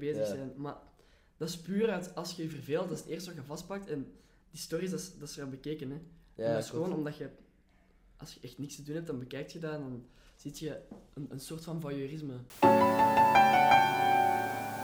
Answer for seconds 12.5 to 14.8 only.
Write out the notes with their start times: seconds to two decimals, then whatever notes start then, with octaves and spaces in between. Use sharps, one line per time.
12.62 A2 F#3 C#4 A5
12.81 B5
12.99 A5
13.17 A5
13.35 G5
13.53 F#5
13.71 G5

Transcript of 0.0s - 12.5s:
bezig Ja. zijn. Maar dat is puur uit, als je je verveelt, dat is het eerste wat je vastpakt. En die stories, dat is, dat is eraan bekeken, hè. Ja, en dat is klopt. gewoon omdat je... Als je echt niks te doen hebt, dan bekijk je dat en dan zie je een, een soort van voyeurisme.